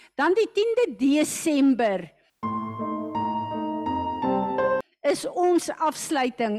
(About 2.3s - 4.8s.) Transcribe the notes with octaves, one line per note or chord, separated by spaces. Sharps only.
A2 C6
A3 D#4
A2 A#5
A3 D#4
F2 A#5
C3 G3 C4 A5
C5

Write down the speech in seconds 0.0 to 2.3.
Dan die 10de Desember